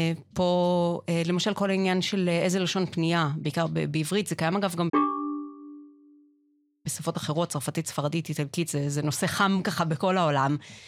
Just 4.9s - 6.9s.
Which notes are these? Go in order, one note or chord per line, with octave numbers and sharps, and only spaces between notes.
D4 G4 C#6 D6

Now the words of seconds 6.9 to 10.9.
בשפות אחרות, צרפתית, ספרדית, איטלקית, זה, זה נושא חם ככה בכל העולם.